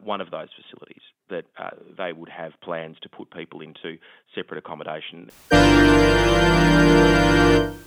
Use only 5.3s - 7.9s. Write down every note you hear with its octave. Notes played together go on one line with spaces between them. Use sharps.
G1 E3 D4 F4 A#4 G6